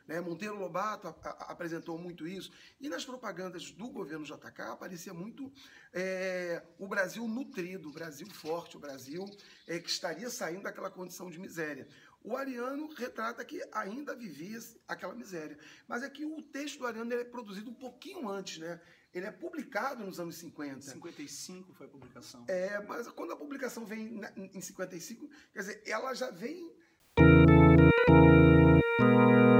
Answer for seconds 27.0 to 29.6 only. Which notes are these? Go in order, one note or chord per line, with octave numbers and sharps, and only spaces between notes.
E2 C#3 E3 A#4
A4
A#4
B4
E2 C#3 E3 A#4
B2 G#3 B3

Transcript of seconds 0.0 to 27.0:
Né? Monteiro Lobato a, a, apresentou muito isso. E nas propagandas do governo JK aparecia muito é, o Brasil nutrido, o Brasil forte, o Brasil é, que estaria saindo daquela condição de miséria. O Ariano retrata que ainda vivia aquela miséria. Mas é que o texto do Ariano é produzido um pouquinho antes, né? Ele é publicado nos anos 50. 55 foi a publicação. É, mas quando a publicação vem em 55, quer dizer, ela já vem